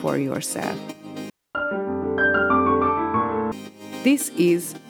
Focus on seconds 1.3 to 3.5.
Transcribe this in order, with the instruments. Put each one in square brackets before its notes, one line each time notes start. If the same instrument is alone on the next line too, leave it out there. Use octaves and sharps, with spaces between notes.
[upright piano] D4 [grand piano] F6
[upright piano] G3
F2
D3
[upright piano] D4 [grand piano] G6
[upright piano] G3 [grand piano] F6
[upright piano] F2 [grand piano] D6
[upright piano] D3 [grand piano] C#6
[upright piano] A4 [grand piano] D6
[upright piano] E4
[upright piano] A#2 [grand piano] C#6
[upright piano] A3